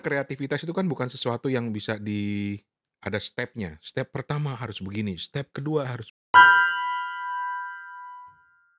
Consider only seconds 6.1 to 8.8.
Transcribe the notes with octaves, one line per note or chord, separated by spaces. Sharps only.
B5 F6 G6